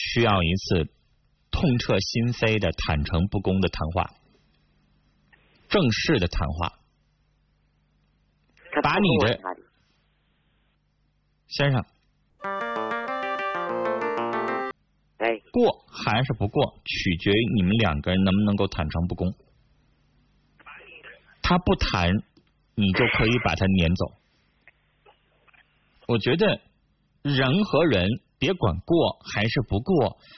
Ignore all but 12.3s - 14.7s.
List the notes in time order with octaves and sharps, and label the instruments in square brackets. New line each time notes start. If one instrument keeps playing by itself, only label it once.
[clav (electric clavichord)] G3 [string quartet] D5
[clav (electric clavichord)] A#3
A2
A#3
[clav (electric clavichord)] C4 [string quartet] D5
[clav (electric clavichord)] G4
G4
F3
[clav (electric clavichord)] A#2 [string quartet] C5
[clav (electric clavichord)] A3
[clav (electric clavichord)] D4 [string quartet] A#4
[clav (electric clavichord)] A#2
[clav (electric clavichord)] A3 [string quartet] G4
[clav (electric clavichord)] C4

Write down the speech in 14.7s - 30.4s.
哎，过还是不过，取决于你们两个人能不能够坦诚不公。他不谈，你就可以把他撵走。我觉得人和人，别管过还是不过，